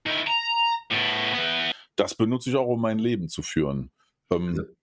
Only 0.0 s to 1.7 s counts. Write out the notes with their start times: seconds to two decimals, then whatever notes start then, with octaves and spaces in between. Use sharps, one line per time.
0.06 D#3 E4
0.27 A#5
0.91 A2 B3
1.34 E3 B3